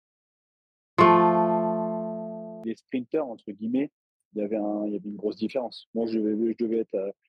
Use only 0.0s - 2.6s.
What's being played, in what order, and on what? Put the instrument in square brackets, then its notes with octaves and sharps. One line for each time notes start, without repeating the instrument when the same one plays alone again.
[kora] F3 A3